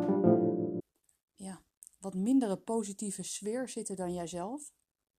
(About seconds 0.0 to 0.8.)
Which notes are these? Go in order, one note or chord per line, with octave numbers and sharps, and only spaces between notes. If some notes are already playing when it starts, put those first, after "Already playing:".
Already playing: A2 F3 D4 F4
G3
A2 F3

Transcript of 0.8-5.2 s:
ja, wat mindere positieve sfeer zitten dan jijzelf,